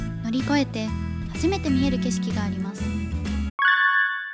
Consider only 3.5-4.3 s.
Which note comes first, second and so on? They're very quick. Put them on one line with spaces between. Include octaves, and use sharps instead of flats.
C#6 G#6 F#6 A6